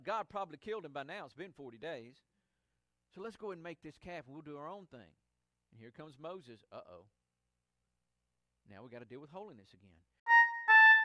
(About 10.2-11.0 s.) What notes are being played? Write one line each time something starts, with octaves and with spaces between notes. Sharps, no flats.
A#5
A5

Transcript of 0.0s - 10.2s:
God probably killed him by now. It's been 40 days. So let's go ahead and make this calf and we'll do our own thing. And here comes Moses. Uh oh. Now we got to deal with holiness again.